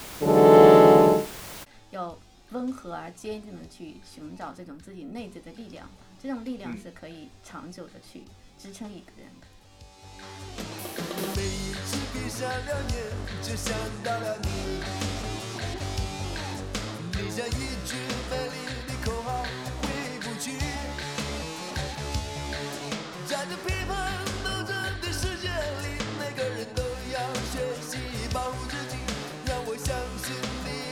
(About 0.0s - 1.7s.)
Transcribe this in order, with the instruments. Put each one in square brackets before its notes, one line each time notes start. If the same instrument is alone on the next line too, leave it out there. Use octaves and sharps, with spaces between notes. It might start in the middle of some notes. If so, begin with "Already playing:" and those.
[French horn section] D#2 D3 E3 F#3 G#3 A4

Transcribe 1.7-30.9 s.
要温和而坚定的去寻找这种自己内在的力量吧，这种力量是可以长久的去。支撑一个人的。每一次闭上了眼，就想到了你。你像一句美丽的口号，回不去。